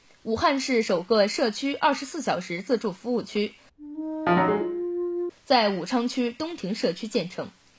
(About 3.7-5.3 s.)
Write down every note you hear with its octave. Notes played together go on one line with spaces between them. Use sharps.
D4
D#4
F3
F#3
G#3
F4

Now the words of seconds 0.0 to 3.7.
武汉市首个社区二十四小时自助服务区